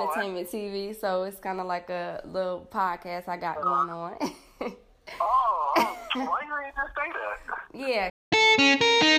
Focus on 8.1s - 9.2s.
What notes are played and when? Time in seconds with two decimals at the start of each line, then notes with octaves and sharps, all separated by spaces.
8.33 A4
8.59 C#4
8.81 A#4
9.02 D#4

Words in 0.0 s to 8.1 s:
I- Entertainment TV. So it's kind of like a little podcast I got going on. Oh, oh, why you just say that? yeah,